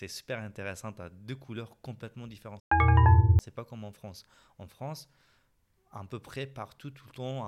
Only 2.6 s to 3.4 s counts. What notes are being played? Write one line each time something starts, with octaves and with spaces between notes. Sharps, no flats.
E2
A#2
E2
G2
F2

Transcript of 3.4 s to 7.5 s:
C'est pas comme en France. En France, à peu près partout, tout le temps,